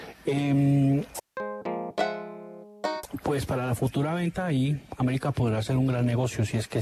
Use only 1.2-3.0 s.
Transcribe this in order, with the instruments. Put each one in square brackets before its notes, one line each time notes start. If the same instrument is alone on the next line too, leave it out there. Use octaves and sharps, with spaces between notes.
[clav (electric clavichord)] G#3 C5
F3 G#3 A#3
[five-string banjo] F3 E5 F#5 [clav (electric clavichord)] G#3
[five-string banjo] D#4 F#4